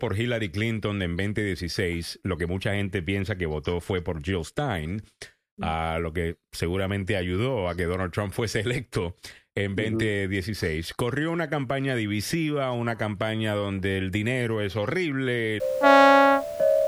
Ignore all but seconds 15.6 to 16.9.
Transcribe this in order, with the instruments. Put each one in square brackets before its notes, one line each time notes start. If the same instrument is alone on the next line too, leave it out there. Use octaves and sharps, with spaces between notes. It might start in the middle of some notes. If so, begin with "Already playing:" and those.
Already playing: [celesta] C5 D5
[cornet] C#4 [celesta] D5 E5
[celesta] C#5 D#5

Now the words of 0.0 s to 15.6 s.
por Hillary Clinton en 2016, lo que mucha gente piensa que votó fue por Jill Stein, a lo que seguramente ayudó a que Donald Trump fuese electo en 2016. Corrió una campaña divisiva, una campaña donde el dinero es horrible,